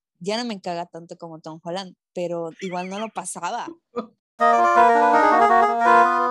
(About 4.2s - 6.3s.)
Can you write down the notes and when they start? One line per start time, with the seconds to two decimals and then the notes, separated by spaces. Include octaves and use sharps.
4.40 A#3 D#5
4.52 D5
4.58 F4
4.64 D5
4.76 A#3 B4
4.88 A#4
4.95 D4
5.01 B4
5.13 D#4 A#4
5.22 G#4
5.31 A#3 F#4
5.40 G#4
5.49 A#3 F#4
5.61 G#4
5.68 A#3
5.80 A#4
5.85 F4 B4
6.04 B3